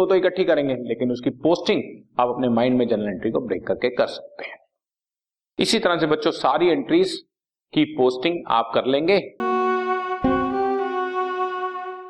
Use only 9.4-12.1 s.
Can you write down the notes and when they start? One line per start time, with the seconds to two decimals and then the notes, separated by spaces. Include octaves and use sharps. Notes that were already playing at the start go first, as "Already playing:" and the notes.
Already playing: A#3 F#4
10.24 C4 F#4
10.53 G4
10.83 F#4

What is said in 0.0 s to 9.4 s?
तो इकट्ठी करेंगे, लेकिन उसकी पोस्टिंग आप अपने माइंड में जनरल एंट्री को ब्रेक करके कर सकते हैं। इसी तरह से बच्चों, सारी एंट्रीज की पोस्टिंग आप कर लेंगे